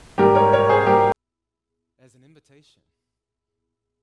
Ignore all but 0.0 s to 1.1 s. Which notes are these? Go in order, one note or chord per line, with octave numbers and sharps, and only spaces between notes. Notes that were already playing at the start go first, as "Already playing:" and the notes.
G#2 G3 G4 A#4
A#4 C#5
A#4 C#5
G#4 C5
G3 G4 A#4